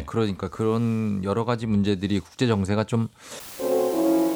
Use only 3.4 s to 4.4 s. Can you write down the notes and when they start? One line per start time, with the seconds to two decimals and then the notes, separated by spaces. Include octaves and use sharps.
3.59 D2 C4 C#4 F#4 A4 C5
3.93 F#2 F3 C#4 E4